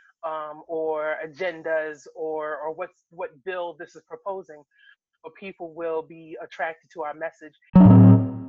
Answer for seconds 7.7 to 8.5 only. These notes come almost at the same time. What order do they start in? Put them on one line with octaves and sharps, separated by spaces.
F#3 D4 A2 C4